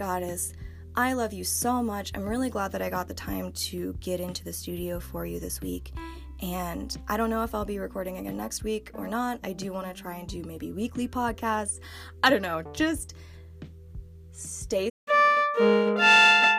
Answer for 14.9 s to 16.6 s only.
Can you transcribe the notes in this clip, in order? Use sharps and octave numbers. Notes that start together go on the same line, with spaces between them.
D5
G#3 A#4
F5 A5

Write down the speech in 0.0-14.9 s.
Goddess. I love you so much. I'm really glad that I got the time to get into the studio for you this week. And I don't know if I'll be recording again next week or not. I do want to try and do maybe weekly podcasts. I don't know. Just stay